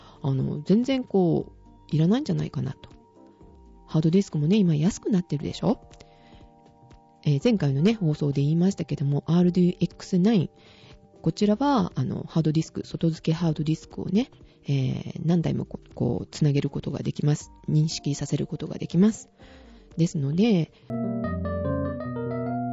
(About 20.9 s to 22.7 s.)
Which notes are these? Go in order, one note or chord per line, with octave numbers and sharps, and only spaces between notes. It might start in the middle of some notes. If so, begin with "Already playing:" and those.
Already playing: B2 A#3 E5
G3
F2 D#5
A3 D5
C#3 C5
B3 D5
D#5
B2
A#4
B2 E5
B3 F5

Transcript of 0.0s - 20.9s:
あの、全然こう、いらないんじゃないかなと。ハードディスクもね、今安くなってるでしょ？えー、前回のね、放送で言いましたけども、RDX9、こちらは、あの、ハードディスク、外付けハードディスクをね、えー、何台もこう、つなげることができます。認識させることができます。ですので、